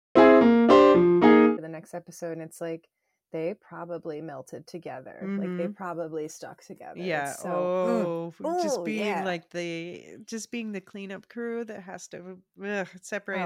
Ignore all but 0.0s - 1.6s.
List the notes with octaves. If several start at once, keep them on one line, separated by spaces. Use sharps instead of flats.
C4 E4 G#4
A#3
D4 G4 C5
F3
A#3 D#4 G#4